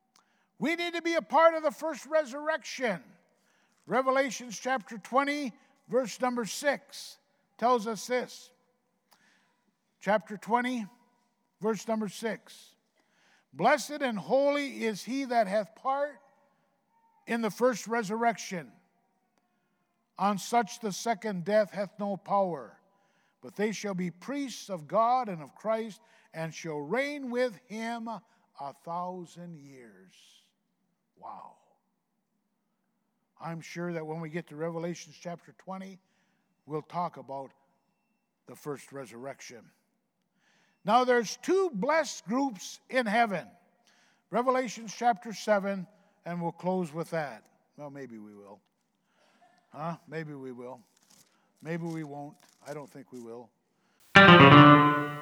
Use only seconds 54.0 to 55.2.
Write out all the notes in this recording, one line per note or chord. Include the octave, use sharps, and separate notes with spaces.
G3
F3
C#3
D3